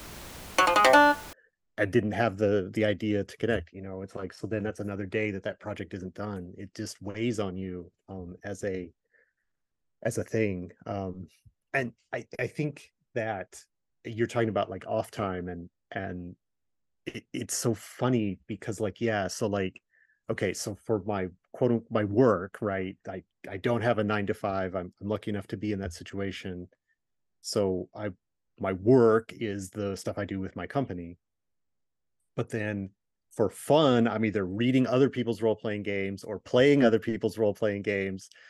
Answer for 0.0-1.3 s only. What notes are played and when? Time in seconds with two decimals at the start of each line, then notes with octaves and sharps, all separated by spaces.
0.58 F#3
0.67 F3
0.76 G#3
0.85 C3
0.93 D4